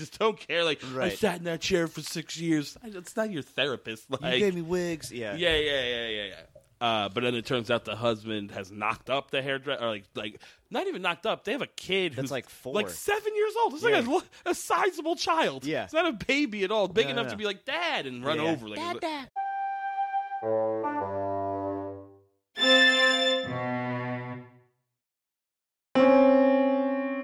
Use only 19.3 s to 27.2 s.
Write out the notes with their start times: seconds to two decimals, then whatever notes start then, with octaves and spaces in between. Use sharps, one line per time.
19.37 G5
20.43 A2
20.84 D4
21.01 G2
22.58 C4 F5 A6
23.45 B2
25.95 C4 C#4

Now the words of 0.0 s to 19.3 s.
just don't care. Like, I Right. sat in that chair for six years. I- It's not your therapist. Like, you gave me wigs. Yeah, yeah, yeah, yeah, yeah, yeah. Uh, but then it turns out the husband has knocked up the hairdresser, or like, like not even knocked up. They have a kid That's who's like four. like seven years old. It's Yeah. like a, a sizable child. Yeah. it's not a baby at all. Big No, no, enough no. to be like dad and run Yeah. over. Like, Dad, dad.